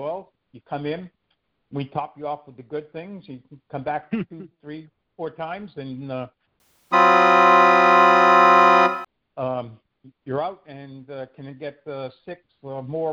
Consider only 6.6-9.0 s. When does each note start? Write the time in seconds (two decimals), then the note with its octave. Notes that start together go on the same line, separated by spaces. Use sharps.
6.92 F#3 C4 F4 B5 D#6